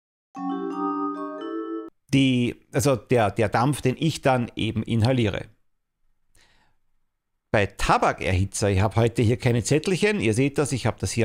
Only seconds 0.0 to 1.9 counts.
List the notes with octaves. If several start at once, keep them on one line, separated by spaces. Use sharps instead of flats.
F#3 C#4 G5
E4 G4
D4 G4 G5 A#5 D#6
G4 D#5 C#6
E4 A4